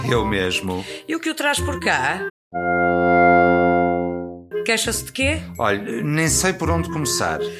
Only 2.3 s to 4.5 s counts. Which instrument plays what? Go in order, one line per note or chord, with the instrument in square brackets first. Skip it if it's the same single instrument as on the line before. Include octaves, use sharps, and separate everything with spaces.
[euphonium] F2 [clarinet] F5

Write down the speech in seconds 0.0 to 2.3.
Eu mesmo. E o que o traz por cá?